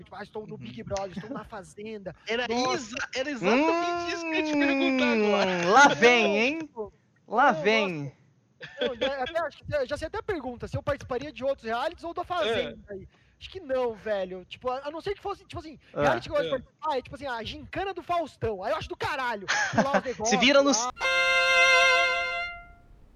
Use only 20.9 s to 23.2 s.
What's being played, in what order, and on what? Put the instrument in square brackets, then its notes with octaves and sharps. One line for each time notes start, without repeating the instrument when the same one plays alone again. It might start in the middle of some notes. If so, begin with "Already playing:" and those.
[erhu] C5 [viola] F5